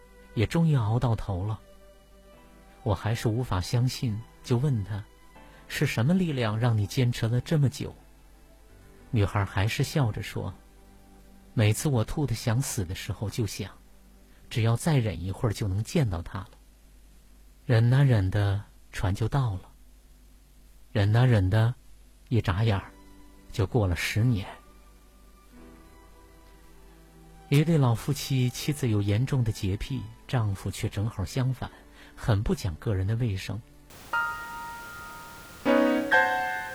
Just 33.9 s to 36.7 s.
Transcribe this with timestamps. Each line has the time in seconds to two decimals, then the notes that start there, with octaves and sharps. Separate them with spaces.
34.13 A#5 D#6 F6
35.66 B3 C#4 D#4 B4 C#5
36.11 C5 F#5 A5 G6 G#6 A#6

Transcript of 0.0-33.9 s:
也终于熬到头了。”我还是无法相信，就问他：“是什么力量让你坚持了这么久？”女孩还是笑着说：“每次我吐的想死的时候，就想，只要再忍一会儿，就能见到他了。”忍呐忍的，船就到了。忍呐忍的，一眨眼儿，就过了十年。一对老夫妻，妻子有严重的洁癖，丈夫却正好相反，很不讲个人的卫生，